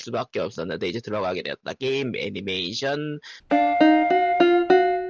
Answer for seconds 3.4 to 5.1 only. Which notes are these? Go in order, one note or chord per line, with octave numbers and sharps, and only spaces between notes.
D4 F5
D#4
F#4
F4
F#4 F5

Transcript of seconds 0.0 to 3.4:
수밖에 없었는데 이제 들어가게 되었다. 게임, 애니메이션,